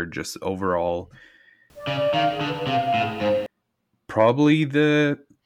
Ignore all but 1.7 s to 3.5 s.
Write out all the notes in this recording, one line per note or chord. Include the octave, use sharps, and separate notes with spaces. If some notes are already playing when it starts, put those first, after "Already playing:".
D5
C#3
D5
D#3 F5
G#4
D3
B4
C3 F5
F5
A2
G#4
G#2 C5